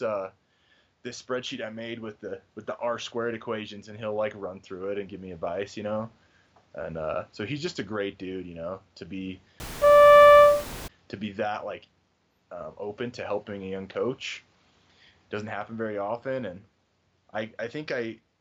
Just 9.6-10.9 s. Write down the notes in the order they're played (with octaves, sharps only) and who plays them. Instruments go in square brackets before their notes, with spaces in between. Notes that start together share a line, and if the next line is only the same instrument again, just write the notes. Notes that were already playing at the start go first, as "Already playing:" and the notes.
[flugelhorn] D5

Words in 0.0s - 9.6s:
Uh, this spreadsheet I made with the with the r squared equations, and he'll like run through it and give me advice, you know. And uh, so he's just a great dude, you know, to be